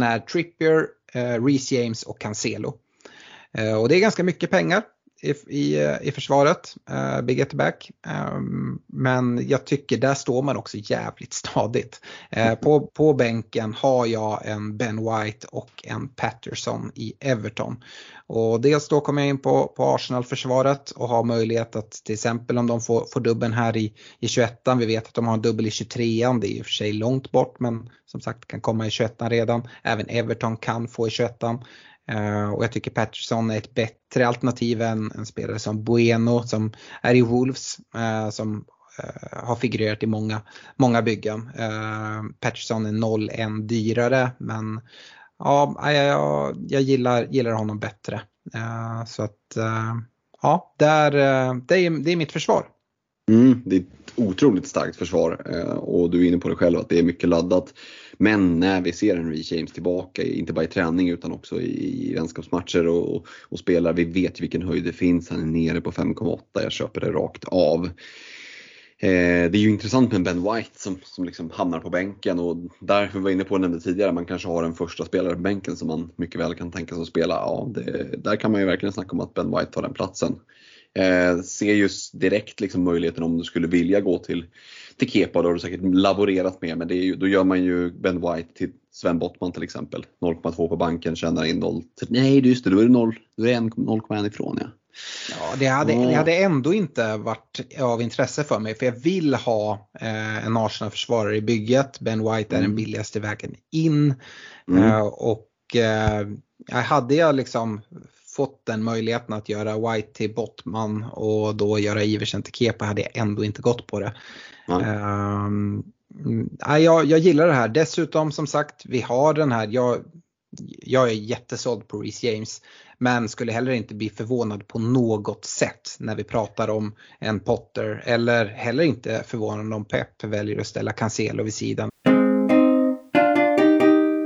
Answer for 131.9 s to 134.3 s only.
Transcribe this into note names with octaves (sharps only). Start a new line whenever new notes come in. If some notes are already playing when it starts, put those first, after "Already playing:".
G#3 C4
C4 D#4
D4 F4
D4 F4
D#4 G4
D#4 G4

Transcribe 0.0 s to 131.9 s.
är Trippier, eh, Reece James och Cancelo. Eh, och det är ganska mycket pengar i, i, i försvaret, uh, Big At Back. Um, men jag tycker där står man också jävligt stadigt. Uh, på, på bänken har jag en Ben White och en Patterson i Everton. Och dels då kommer jag in på, på Arsenal-försvaret och har möjlighet att till exempel om de får, får dubbeln här i, i 21 vi vet att de har en dubbel i 23 det är i och för sig långt bort men som sagt kan komma i 21 redan. Även Everton kan få i 21 Eh, och jag tycker Patterson är ett bättre alternativ än en spelare som Bueno som är i Wolves eh, som eh, har figurerat i många, många byggen. Patterson är 0-1 dyrare men ja, jag, jag gillar, gillar honom bättre. så att ja, där, det, är, det är mitt försvar. Mm, ett otroligt starkt försvar och du är inne på det själv att det är mycket laddat. Men när vi ser en James tillbaka, inte bara i träning utan också i vänskapsmatcher och, och spelar, vi vet vilken höjd det finns, han är nere på 5,8, jag köper det rakt av. Eh, det är ju intressant med Ben White som, som liksom hamnar på bänken och där, vi var inne på det nämnde tidigare, man kanske har en första spelare på bänken som man mycket väl kan tänka sig att spela. Ja, det, där kan man ju verkligen snacka om att Ben White tar den platsen. Eh, ser just direkt liksom möjligheten om du skulle vilja gå till, till Kepa, då har du säkert laborerat med, men det är ju, då gör man ju Ben White till Sven Bottman till exempel. 0,2 på banken, tjänar in 0. Nej, just det, då är det 0,1 ifrån ja. Ja, det hade, det hade ändå inte varit av intresse för mig för jag vill ha eh, en Arsenal-försvarare i bygget. Ben White är mm. den billigaste vägen in. Mm. Eh, och eh, hade jag liksom fått den möjligheten att göra White till Bottman och då göra Iversen till Kepa hade jag ändå inte gått på det. Mm. Uh, jag, jag gillar det här. Dessutom som sagt, vi har den här, jag, jag är jättesåld på Reece James. Men skulle heller inte bli förvånad på något sätt när vi pratar om en Potter. Eller heller inte förvånad om Pep väljer att ställa Cancelo vid sidan